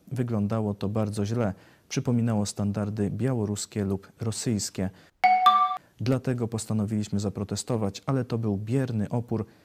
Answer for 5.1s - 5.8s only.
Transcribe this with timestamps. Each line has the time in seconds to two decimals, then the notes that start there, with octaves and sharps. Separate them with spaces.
5.24 F#5
5.46 D6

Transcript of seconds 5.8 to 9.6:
Dlatego postanowiliśmy zaprotestować, ale to był bierny opór,